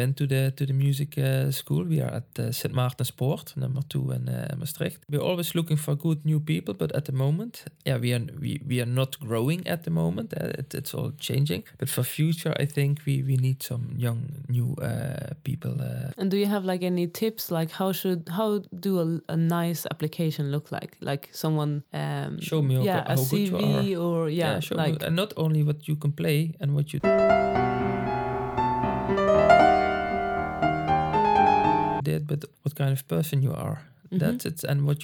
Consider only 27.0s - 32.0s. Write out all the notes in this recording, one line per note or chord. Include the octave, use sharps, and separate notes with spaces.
G3 E5
E5
C2 F5
B2 F#5
C2
G3 G#5
C2
B2 A5
C2
G3
D5
D#5
D#2 E5
F5
D#3 F#5
D#2
G3
D#2
D#3 F5
D#2 G5
G#3 A5
G#5
G2 G5
G#5
D#3 A5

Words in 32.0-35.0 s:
did, but what kind of person you are. Mhm. That's it, and what